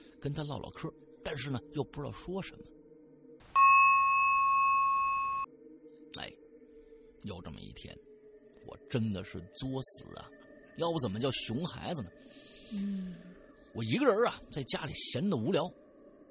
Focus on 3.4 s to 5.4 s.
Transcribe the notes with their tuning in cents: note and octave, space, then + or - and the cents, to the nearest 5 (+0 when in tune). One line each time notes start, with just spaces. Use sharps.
C#6 -25